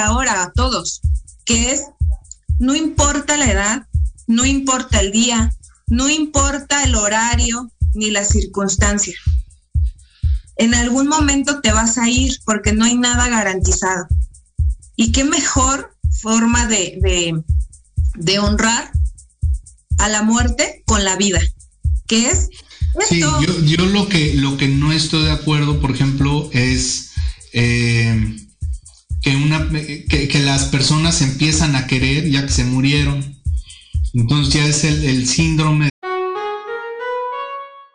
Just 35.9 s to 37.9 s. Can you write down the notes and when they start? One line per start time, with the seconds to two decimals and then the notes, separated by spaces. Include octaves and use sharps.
36.03 F#4
36.35 G#4
36.67 A#4
37.00 B4
37.32 C#5